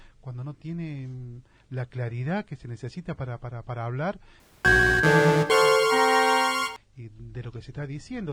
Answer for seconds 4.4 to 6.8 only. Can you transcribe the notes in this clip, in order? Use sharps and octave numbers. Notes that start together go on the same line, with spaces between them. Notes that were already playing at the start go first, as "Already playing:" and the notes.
A#1 F#4 G6 G#6
D#3 E3 D4 A4
A4 C5 D#5 F#5 A5 C6 C#6 F6
C4 G5 A#5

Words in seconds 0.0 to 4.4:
cuando no tiene la claridad que se necesita para, para, para hablar